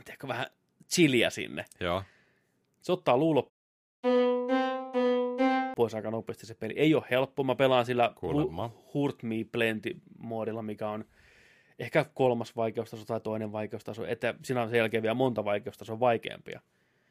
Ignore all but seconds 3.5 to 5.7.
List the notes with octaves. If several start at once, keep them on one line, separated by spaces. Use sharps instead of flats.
B3
C4
B3
C4